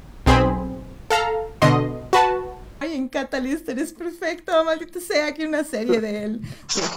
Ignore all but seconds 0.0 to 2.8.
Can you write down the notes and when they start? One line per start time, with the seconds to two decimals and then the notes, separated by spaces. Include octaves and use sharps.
0.26 B1 C4 G#4 C5 B5
1.10 A4 F5 A#5
1.62 B2 D3 D#5 C6
2.13 F#4 B4 A5